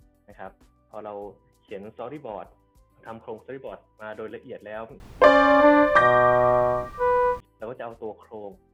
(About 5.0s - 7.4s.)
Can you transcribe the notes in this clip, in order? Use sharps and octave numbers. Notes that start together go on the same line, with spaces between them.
C#4 C5 D5
D4
B2 D6 G6 A#6
B4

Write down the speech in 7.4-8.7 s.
เราก็จะเอาตัวโครง